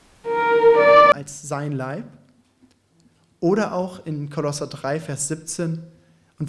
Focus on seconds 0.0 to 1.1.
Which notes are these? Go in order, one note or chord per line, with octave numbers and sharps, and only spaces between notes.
A#4
D5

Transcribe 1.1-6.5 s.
als sein Leib. Oder auch in Kolosser 3, Vers 17. Und